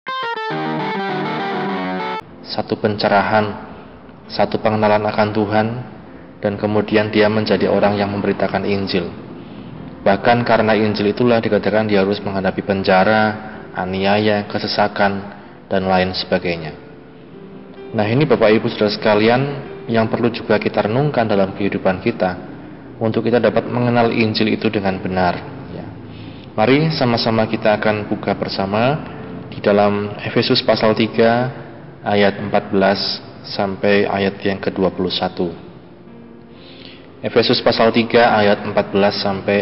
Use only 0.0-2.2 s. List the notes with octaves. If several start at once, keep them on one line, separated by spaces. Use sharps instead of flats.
C5
A#4
A4
D#3 G4
A#3
G3 A4
G3 G4
D#3 F#4
A#3 A4
G3 G4
D#3 F#4
F#2 F#4
F#3
A4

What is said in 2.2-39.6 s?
satu pencerahan satu pengenalan akan Tuhan, dan kemudian dia menjadi orang yang memberitakan Injil. Bahkan karena Injil itulah dikatakan dia harus menghadapi penjara, aniaya, kesesakan, dan lain sebagainya. Nah ini Bapak Ibu Saudara sekalian yang perlu juga kita renungkan dalam kehidupan kita untuk kita dapat mengenal Injil itu dengan benar. Ya. Mari sama-sama kita akan buka bersama di dalam Efesus pasal 3 ayat 14 sampai ayat yang ke-21. Efesus pasal 3 ayat 14 sampai